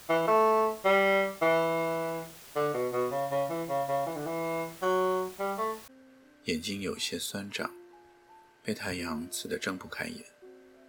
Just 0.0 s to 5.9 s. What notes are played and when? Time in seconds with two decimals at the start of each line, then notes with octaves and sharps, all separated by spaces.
0.09 E3
0.28 A3
0.85 G3
1.42 E3
2.56 D3
2.74 B2
2.93 B2
3.11 C#3
3.31 C#3
3.50 E3
3.69 C#3
3.88 C#3
4.06 E3
4.16 D3
4.26 E3
4.82 F#3
5.40 G3
5.58 A3